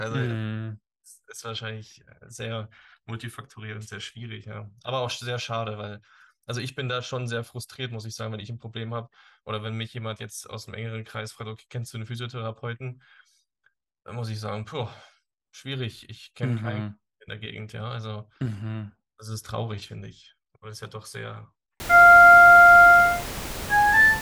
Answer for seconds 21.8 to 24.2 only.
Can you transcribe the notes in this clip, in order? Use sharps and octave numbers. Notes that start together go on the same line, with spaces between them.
F5
G#5
A5